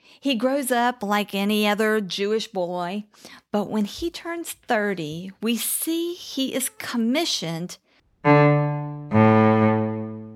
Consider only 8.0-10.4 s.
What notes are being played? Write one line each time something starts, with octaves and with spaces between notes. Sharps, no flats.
D3
A2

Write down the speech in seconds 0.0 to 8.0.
He grows up like any other Jewish boy, but when he turns 30, we see he is commissioned